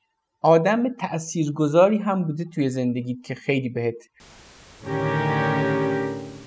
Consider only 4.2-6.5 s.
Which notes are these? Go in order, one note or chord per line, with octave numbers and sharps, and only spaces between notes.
A2 D3 D#3 C#4 G4 A#4